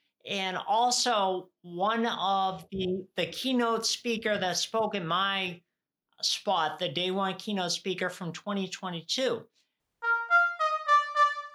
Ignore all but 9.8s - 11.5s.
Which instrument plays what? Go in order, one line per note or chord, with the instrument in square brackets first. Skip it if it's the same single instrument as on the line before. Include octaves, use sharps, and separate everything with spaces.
[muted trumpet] A#4
F5
D#5
D5
D5